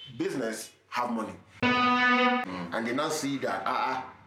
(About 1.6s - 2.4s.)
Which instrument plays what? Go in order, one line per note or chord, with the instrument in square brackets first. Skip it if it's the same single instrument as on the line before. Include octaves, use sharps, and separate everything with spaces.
[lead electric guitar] B3